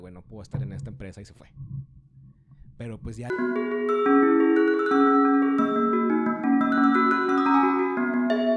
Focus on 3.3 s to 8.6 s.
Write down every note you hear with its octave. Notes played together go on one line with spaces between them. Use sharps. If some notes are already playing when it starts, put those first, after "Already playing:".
Already playing: F#4 F#6
B3
G#4
G#4
G#4 E6
C#4
E4
G#4
G#4 F#6
F#6
G#4
E6
F#6
C#4 E6
C#4
C#4
G#4
A#3 E6
A#3
F#4
D#4
A#3
C#4
A#3 E6
F#6
C#4
E6
F#4 F#6
F#4 F#6
C#4 E6
D#6
C#4 A#5
G#5
F#4
F#4
B3
B3
G#4 E5